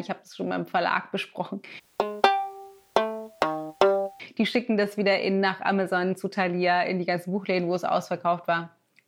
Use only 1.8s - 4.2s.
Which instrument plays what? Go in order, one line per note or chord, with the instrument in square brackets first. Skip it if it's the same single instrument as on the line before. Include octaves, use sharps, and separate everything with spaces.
[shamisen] G#3
G4
A3
D#3
G3